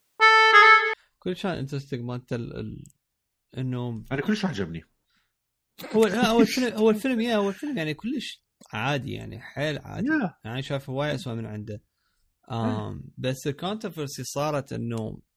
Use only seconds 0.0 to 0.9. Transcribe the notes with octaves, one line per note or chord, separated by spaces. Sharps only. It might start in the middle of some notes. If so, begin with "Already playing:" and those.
A4
G#4
A4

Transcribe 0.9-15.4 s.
كل كان interesting مالته ال- ال- انه أنا كلش عجبني. هو هو الفيلم هو الفيلم يا هو الفيلم يعني كلش عادي يعني حيل عادي. يعني شايفه وايد اسوء من عنده. آم بس ال controversy صارت إنه